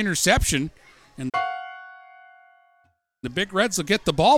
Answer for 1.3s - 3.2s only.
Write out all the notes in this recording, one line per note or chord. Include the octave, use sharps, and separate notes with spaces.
F5 F#5 C#6 C7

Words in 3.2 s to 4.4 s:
the Big Reds will get the ball